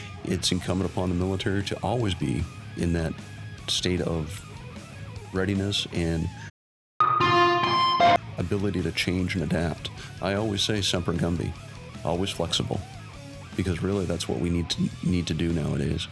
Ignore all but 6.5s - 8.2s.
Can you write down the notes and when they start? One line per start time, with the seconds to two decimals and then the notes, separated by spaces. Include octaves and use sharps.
7.00 D#6
7.21 F4
7.64 C6
8.00 C5 F5 F#5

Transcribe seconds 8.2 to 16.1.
ability to change and adapt. I always say semper gumby, always flexible, because really that's what we need to need to do nowadays.